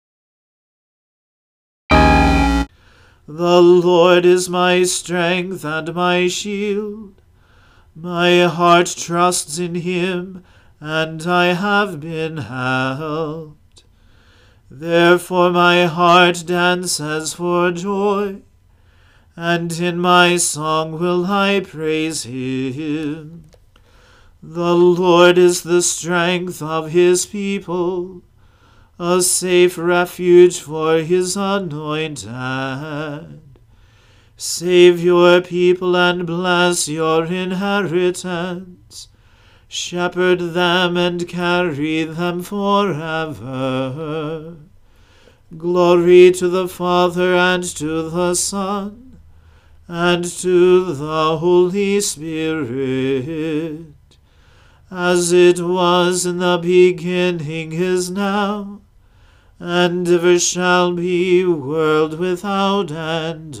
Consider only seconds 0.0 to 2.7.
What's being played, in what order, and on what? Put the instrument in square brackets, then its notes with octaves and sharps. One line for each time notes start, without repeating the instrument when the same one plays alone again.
[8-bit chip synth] A#1 C#4 [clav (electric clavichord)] D#2 D#5 [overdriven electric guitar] G5 G#5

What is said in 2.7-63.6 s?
The Lord is my strength and my shield. My heart trusts in him, and I have been helped. Therefore my heart dances for joy, and in my song will I praise him. The Lord is the strength of his people a safe refuge for his anointed. Save your people and bless your inheritance. Shepherd them and carry them forever. Glory to the Father and to the Son and to the Holy Spirit, as it was in the beginning is now and ever shall be, world without end.